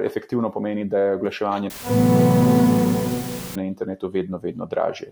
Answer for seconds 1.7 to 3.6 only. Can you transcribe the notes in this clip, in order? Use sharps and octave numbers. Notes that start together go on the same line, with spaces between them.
A1 C3 F#3 A3 B3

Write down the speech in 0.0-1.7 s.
efektivno pomeni, da je oglaševanje